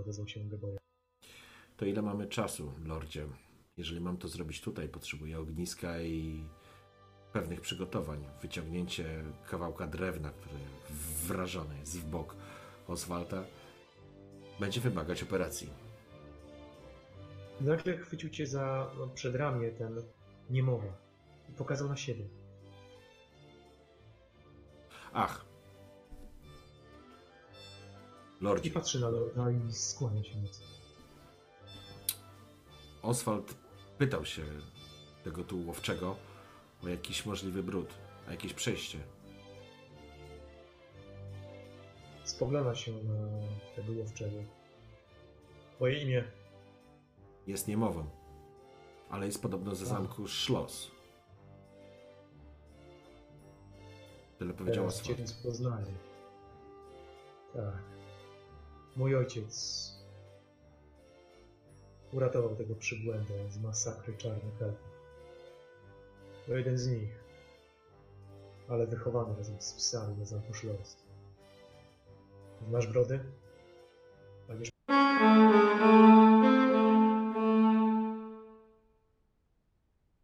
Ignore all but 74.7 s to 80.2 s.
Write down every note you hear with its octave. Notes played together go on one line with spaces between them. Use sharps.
C#4
A3
G#3
A3
C4
A3
A3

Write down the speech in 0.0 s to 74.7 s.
odezwał się Geboyer. to ile mamy czasu, lordzie? Jeżeli mam to zrobić tutaj, potrzebuję ogniska i pewnych przygotowań. Wyciągnięcie kawałka drewna, który wrażony jest w bok Oswalta, będzie wymagać operacji. Nagle chwycił cię za no, przedramię ten niemowa i pokazał na siebie. Ach! I Lordzie, patrzy na Lorda i skłania się mocno. Oswald pytał się tego tu łowczego o jakiś możliwy brud, o jakieś przejście. Spogląda się na tego łowczego. Twoje imię. Jest niemową, ale jest podobno ze zamku Schloss. Tyle powiedział Teraz cię rozpoznaję. Tak. Mój ojciec uratował tego przybłędę z masakry czarnych elfów. To jeden z nich, ale wychowany razem z psami na zamku Schloss. Znasz brody? Będziesz